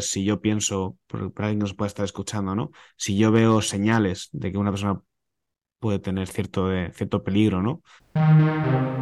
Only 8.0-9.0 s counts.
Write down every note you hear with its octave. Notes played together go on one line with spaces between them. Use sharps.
D#3
D#3
C3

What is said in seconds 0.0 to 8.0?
Si yo pienso, para alguien nos pueda estar escuchando, ¿no? Si yo veo señales de que una persona puede tener cierto, cierto peligro, ¿no?